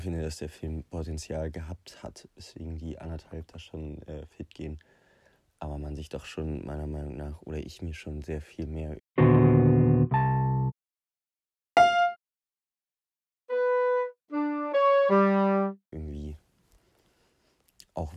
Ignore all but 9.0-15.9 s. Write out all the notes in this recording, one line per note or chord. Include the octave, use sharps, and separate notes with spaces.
D#2 A#2 D3 B3 F#4 C5
C2 A5
F5
B4
D4
C#5
G3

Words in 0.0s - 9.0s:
finde, dass der Film Potenzial gehabt hat, deswegen die anderthalb da schon äh, fit gehen. Aber man sich doch schon meiner Meinung nach, oder ich mir schon sehr viel mehr